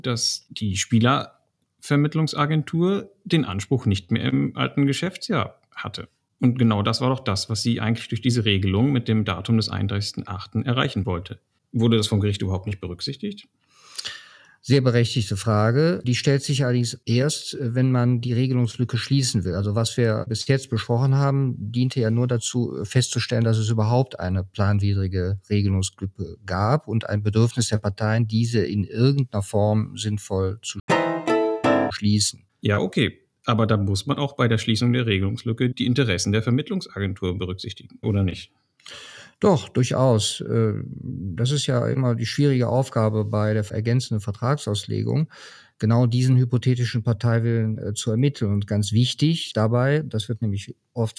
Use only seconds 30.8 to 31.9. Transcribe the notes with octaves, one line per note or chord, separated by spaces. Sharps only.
D#3 E3 C5 D#5 A#5
E4 A4
G#2 D3 C4 D4 E4 A#4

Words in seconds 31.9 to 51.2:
schließen. Ja, okay. Aber da muss man auch bei der Schließung der Regelungslücke die Interessen der Vermittlungsagentur berücksichtigen, oder nicht? Doch, durchaus. Äh, das ist ja immer die schwierige Aufgabe bei der ergänzenden Vertragsauslegung, genau diesen hypothetischen Parteiwillen äh, zu ermitteln. Und ganz wichtig dabei, das wird nämlich oft